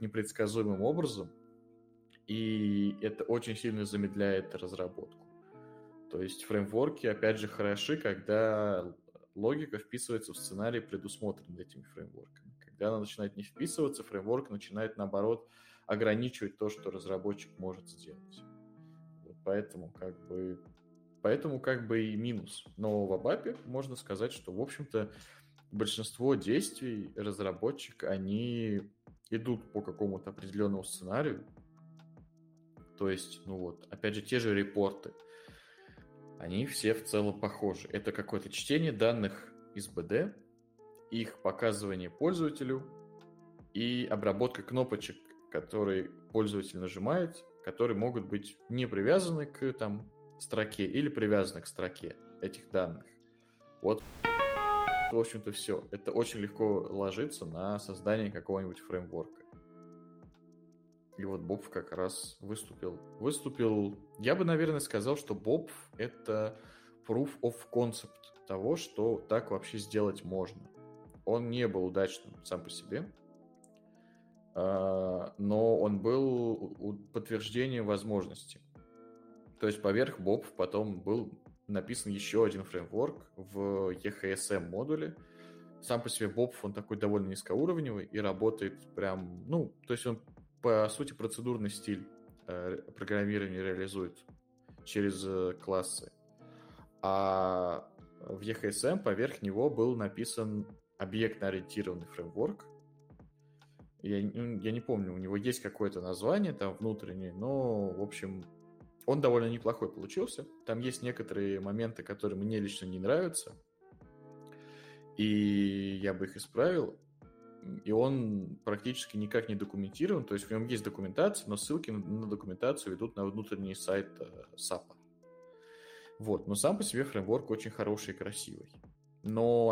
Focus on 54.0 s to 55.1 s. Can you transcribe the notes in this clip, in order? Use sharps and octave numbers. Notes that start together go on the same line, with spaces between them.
A#4
C#5
G#4
F#5